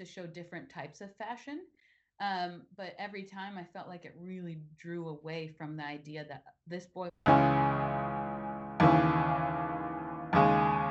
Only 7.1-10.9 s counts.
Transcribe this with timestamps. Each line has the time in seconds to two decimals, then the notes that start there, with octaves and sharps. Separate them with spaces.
7.26 C#2 C#3 E3 G#3 C#4
8.80 D#2 C#3 E3
10.33 D#2 C#3 G#3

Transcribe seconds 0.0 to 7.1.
to show different types of fashion. Um, but every time I felt like it really drew away from the idea that this boy